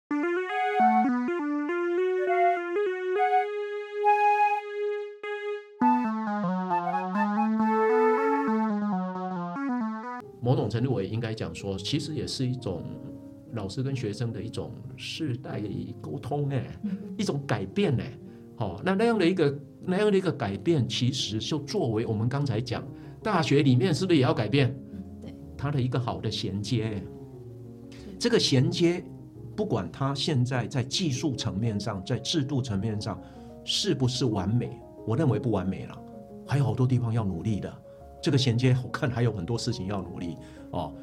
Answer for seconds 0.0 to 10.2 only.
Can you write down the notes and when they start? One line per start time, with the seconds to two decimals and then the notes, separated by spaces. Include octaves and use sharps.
0.11 D4
0.23 F4
0.37 F#4
0.49 G#4 F#5
0.80 A3
1.04 C#4
1.09 B3
1.28 F4
1.39 D4
1.69 F4
1.98 F#4
2.17 D5
2.27 F#4 F5
2.57 F4
2.76 G#4
2.86 F#4
3.16 G#4 F#5
4.04 G#5
5.23 G#4
5.81 B3 A5
6.04 A3
6.27 G#3
6.43 F3
6.48 F#3
6.70 F3 A5
6.86 F#5
6.92 F#3 G#5
7.14 G#3 A5
7.36 A3 G#5
7.59 A3 A4
7.89 B3
8.18 C#4
8.48 A3
8.70 G#3
8.82 G#3
8.92 F#3
9.15 F#3
9.31 F#3
9.36 F3
9.56 C#4
9.69 B3
9.81 A3
10.03 B3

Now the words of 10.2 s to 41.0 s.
某种程度我也应该讲说，其实也是一种。老师跟学生的一种世代沟通，哎，一种改变，哎，好，那那样的一个那样的一个改变，其实就作为我们刚才讲，大学里面是不是也要改变？对，它的一个好的衔接，这个衔接，不管它现在在技术层面上，在制度层面上是不是完美，我认为不完美了，还有好多地方要努力的。这个衔接，我看还有很多事情要努力哦。